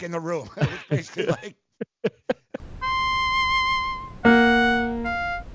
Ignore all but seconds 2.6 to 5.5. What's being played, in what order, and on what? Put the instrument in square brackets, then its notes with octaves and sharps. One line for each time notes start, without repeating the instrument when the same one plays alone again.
[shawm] C6
[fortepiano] A#3 [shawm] F#5
[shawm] F5